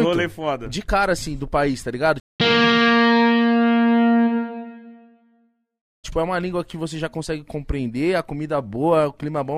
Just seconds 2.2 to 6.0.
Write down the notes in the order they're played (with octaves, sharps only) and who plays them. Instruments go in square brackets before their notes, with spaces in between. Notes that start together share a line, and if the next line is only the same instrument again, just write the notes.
[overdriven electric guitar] A#3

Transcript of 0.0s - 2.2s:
rolê foda. De cara, assim, do país, tá ligado?